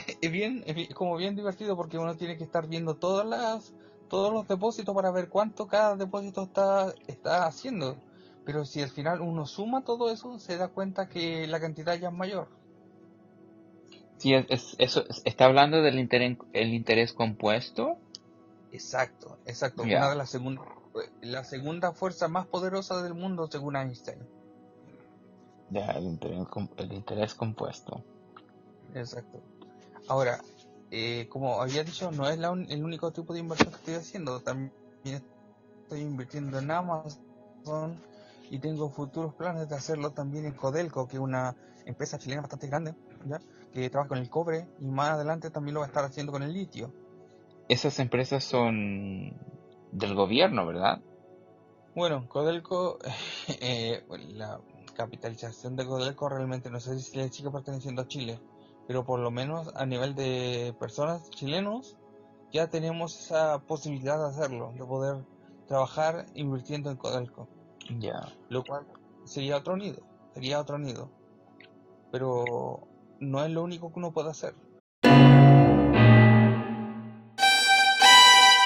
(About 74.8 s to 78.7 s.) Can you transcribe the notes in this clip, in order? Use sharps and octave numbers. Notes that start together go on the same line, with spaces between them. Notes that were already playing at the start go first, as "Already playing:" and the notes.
C#3 B3 D4 F4
C#2
A#2 A3 G4 D#5
G5
G5 B5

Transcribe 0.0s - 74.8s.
es bien, es bien- como bien divertido porque uno tiene que estar viendo todas las, todos los depósitos para ver cuánto cada depósito está, está haciendo. Pero si al final uno suma todo eso, se da cuenta que la cantidad ya es mayor. Sí, es, es- eso, es- está hablando del interés, el interés compuesto. Exacto, exacto. Una de las segundas, la segunda fuerza más poderosa del mundo según Einstein. Ya, el interés, el interés compuesto. Exacto. Ahora, eh, como había dicho, no es la un- el único tipo de inversión que estoy haciendo. También estoy invirtiendo en Amazon y tengo futuros planes de hacerlo también en Codelco, que es una empresa chilena bastante grande, ¿ya? Que trabaja con el cobre y más adelante también lo va a estar haciendo con el litio. Esas empresas son del gobierno, ¿verdad? Bueno, Codelco, eh, la capitalización de Codelco realmente no sé si le sigue perteneciendo a Chile, pero por lo menos a nivel de personas chilenos ya tenemos esa posibilidad de hacerlo, de poder trabajar invirtiendo en Codelco, Ya. lo cual sería otro nido, sería otro nido, pero no es lo único que uno puede hacer,